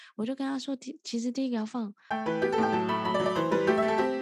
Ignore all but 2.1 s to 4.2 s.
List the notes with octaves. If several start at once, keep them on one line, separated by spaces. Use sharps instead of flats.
A3 G5
E3 B4
B3 G4
A4
A2 G5
F#3 A5
A3 B5
F#3 B5
D5
F#3
D5
E3 C5
G3 B4
A3 G4
A3 E5
A4
C4 G4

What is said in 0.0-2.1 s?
我就跟他说：“第其实第一个要放